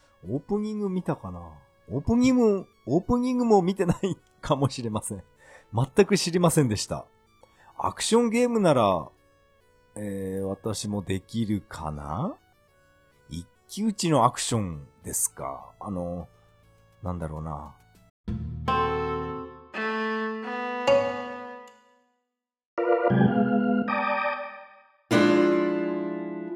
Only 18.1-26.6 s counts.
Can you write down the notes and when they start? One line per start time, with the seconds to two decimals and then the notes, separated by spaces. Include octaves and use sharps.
18.28 D#2 A#2
18.68 C4 F#4 A4
19.74 A3
20.43 B3
20.88 C#4
22.78 F4 A#4 B4 D5 F5
23.10 C3 F#3 G#3 G5 G#5
23.28 G#3 B3 F5
23.88 D5 G5 A5 A#5 D6 D#6
25.11 F3 G#3 D4 E4 F4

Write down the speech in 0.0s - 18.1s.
オープニング見たかなオープニング、オープニングも見てないかもしれません。全く知りませんでした。アクションゲームなら、えー、私もできるかな？一騎打ちのアクションですか？あの、なんだろうな。